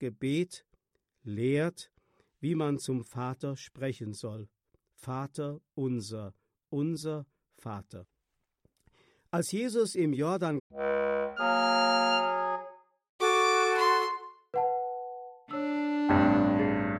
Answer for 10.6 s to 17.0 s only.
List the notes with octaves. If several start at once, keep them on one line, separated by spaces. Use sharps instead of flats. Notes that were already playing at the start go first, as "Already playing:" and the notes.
C#2
F#3 A#3 G#4 F6
F#4 A4 C#6 D6
C6
B4 F#5 A5
D4 C#5 E6
A1 G2 C3 D5 G5
G#4 A6 C7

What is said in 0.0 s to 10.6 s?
Gebet lehrt, wie man zum Vater sprechen soll. Vater unser, unser Vater. Als Jesus im Jordan